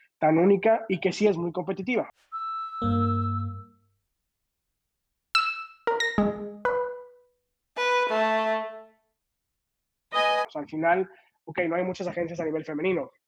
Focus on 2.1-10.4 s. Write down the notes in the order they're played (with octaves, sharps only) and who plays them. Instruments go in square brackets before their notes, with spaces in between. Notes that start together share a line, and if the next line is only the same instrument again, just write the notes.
[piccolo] E6
[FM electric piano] G2 A#3
[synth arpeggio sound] E6
A#4
A#6
G#3
B4
[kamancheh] B4
A3
[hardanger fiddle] B4 G#5 [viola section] D#5